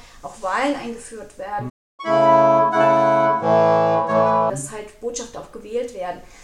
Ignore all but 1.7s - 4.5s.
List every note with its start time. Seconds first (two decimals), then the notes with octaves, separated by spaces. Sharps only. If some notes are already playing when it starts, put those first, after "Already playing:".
2.00 C#6
2.04 C#3 A3 E4 B5
2.72 C#3 A3 E4 F#5
2.80 A5
2.88 F#5
3.40 A2 E3 A3
4.08 A2 E3 A3 C#5
4.25 B4